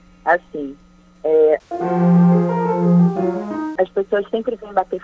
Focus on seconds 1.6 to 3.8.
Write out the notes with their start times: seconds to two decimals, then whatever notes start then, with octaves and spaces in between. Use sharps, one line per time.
1.71 F4
1.80 F3 F#4
1.97 G4
2.14 G4
2.32 G#4
2.49 A#4
2.65 A4
2.82 G#4
2.99 G4
3.16 F#3 F4
3.34 G#3
3.50 D#4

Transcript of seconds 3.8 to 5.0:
as pessoas sempre vêm bater